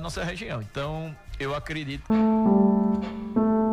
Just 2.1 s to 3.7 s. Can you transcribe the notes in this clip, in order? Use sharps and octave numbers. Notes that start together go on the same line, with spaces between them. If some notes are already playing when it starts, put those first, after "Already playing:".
Already playing: A3
G3
A3